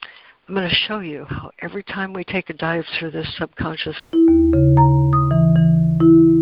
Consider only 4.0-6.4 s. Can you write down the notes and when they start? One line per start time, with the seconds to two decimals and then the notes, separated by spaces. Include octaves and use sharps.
4.13 E4
4.28 D#2
4.53 C#3
4.77 A#5
5.13 D#6
5.31 E3
5.56 E3
6.00 E4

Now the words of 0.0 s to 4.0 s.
I'm going to show you how every time we take a dive through this subconscious